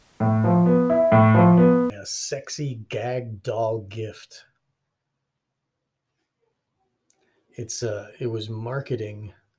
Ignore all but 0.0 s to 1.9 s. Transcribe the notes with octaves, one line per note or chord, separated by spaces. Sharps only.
A2
F3
B3
E4
A2
F3
B3